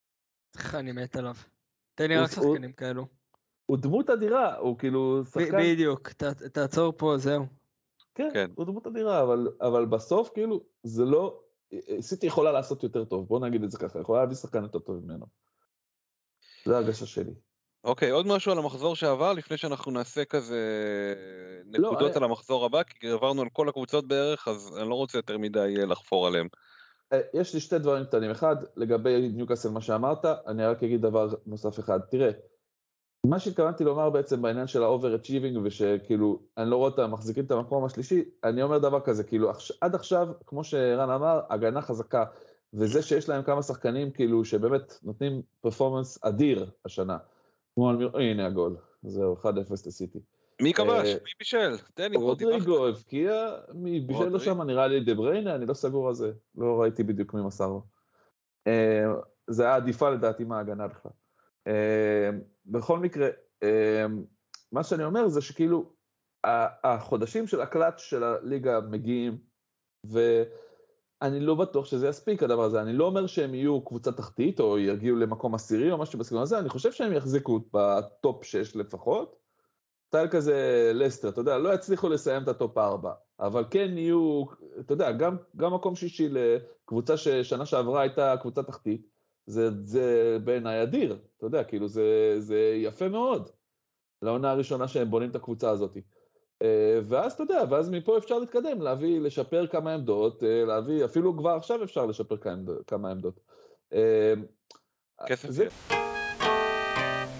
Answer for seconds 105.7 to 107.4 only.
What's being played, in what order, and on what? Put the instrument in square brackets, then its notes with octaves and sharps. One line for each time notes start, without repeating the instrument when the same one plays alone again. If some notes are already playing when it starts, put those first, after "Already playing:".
[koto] A#3 G#4
[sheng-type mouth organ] G#5
[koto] A3 B3 C#5 [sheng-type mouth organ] G4 D#5
[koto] C3 D5